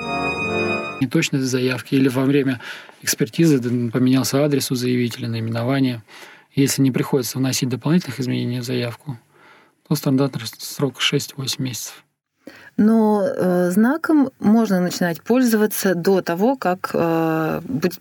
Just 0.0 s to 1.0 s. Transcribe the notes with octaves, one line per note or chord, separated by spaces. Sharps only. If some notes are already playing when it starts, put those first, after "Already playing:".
Already playing: D#2 C#3 F#3 A#3 D#6
G2 D3 F3 A3 D4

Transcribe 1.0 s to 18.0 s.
неточность заявки, или во время экспертизы поменялся адрес у заявителя, наименование, если не приходится вносить дополнительных изменений в заявку, то стандартный срок 6-8 месяцев но э, знаком можно начинать пользоваться до того, как э, будет